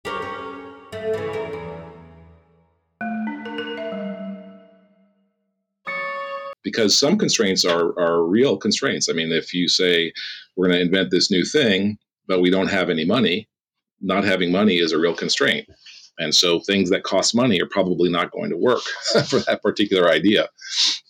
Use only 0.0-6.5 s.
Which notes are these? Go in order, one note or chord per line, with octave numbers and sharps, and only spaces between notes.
G4 A#4 C#5
C#4
A3
C#3 E3
E2 A#4
E2
A3
D4
A#4
A#4
E5
G3
C#5 D#6 A6 C#7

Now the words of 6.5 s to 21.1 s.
Because some constraints are are real constraints. I mean, if you say we're going to invent this new thing, but we don't have any money, not having money is a real constraint. And so things that cost money are probably not going to work for that particular idea.